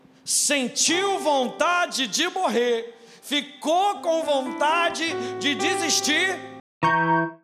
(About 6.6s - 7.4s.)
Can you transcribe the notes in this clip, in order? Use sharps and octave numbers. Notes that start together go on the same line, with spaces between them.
E3 E4 A#5 C#6 G6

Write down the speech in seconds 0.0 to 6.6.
sentiu vontade de morrer ficou com vontade de desistir